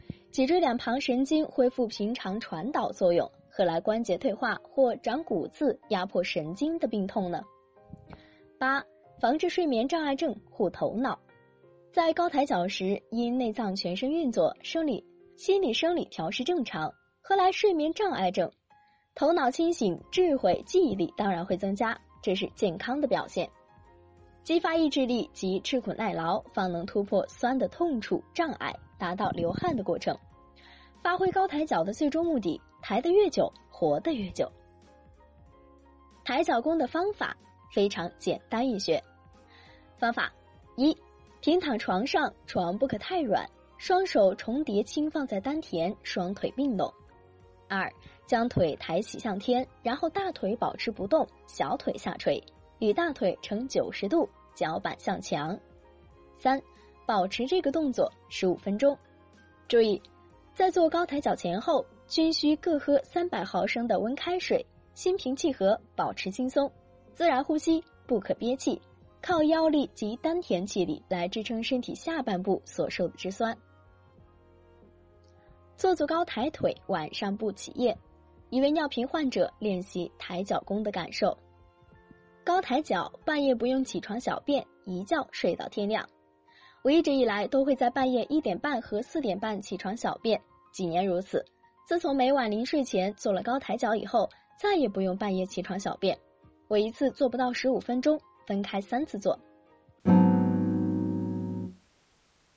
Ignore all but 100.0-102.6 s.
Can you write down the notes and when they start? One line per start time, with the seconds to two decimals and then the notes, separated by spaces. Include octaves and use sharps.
100.05 G#2 F#3 B3 C4 D#4 A5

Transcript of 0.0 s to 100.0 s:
脊椎两旁神经恢复平常传导作用，何来关节退化或长骨刺、压迫神经的病痛呢？八防治睡眠障碍症，护头脑。在高抬脚时，因内脏全身运作、生理、心理、生理调试正常，何来睡眠障碍症？头脑清醒，智慧、记忆力当然会增加，这是健康的表现。激发意志力及吃苦耐劳，方能突破酸的痛处障碍，达到流汗的过程，发挥高抬脚的最终目的。抬得越久，活得越久。抬脚功的方法非常简单易学，方法一。平躺床上，床不可太软，双手重叠轻放在丹田，双腿并拢。二，将腿抬起向天，然后大腿保持不动，小腿下垂，与大腿呈九十度，脚板向墙。三，保持这个动作十五分钟。注意，在做高抬脚前后，均需各喝三百毫升的温开水，心平气和，保持轻松，自然呼吸，不可憋气。靠腰力及丹田气力来支撑身体下半部所受的之酸。做足高抬腿，晚上不起夜。一位尿频患者练习抬脚功的感受。高抬脚，半夜不用起床小便，一觉睡到天亮。我一直以来都会在半夜一点半和四点半起床小便，几年如此。自从每晚临睡前做了高抬脚以后，再也不用半夜起床小便。我一次做不到十五分钟。分开三次做。